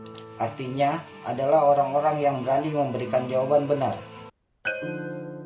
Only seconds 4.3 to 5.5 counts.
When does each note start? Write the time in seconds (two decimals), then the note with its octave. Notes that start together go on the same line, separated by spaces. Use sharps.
4.65 C5 C#5 D#5 F#6 G6 D#7
4.82 D3 F3 D#4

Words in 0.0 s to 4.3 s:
Artinya adalah orang-orang yang berani memberikan jawaban benar.